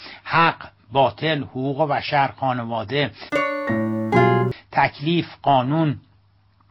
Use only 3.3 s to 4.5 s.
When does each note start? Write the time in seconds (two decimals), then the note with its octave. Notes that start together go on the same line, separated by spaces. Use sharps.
3.32 D4 C#5 D5
3.67 A2 A#6
4.12 B2 F#3 G3 F4 G#4